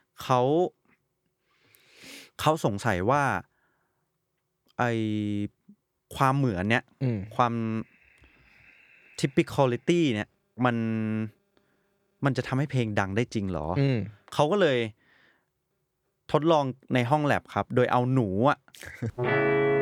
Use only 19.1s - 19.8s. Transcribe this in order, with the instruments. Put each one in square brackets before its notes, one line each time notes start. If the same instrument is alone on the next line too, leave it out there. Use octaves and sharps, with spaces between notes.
[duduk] B2
[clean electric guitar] A2 E3 B3 E4 [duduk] C#3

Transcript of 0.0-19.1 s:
เขาเขาสงสัยว่าไอความเหมือนเนี้ยอืมความ typicality เนี่ย มันมันจะทำให้เพลงดังได้จริงเหรออืมเขาก็เลยทดลองในห้องแลบครับ โดยเอาหนูอะ